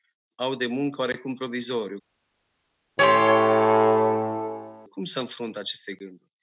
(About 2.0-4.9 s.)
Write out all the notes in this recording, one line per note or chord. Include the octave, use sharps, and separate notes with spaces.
A2 C#4 G4 A4 C#5 C6